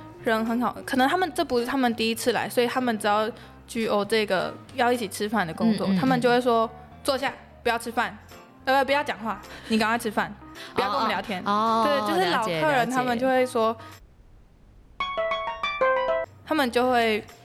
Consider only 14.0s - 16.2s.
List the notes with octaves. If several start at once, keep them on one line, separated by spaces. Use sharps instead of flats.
C#6
E5
C#6
A#5
D6
C5
B5
E5